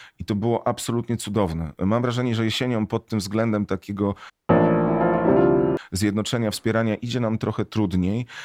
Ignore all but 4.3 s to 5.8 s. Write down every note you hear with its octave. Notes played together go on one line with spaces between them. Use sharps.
A1 A2 F3 A#3 D4
E4
F3 F4
F4
D2 C3 G3 D4 E4
F3 F4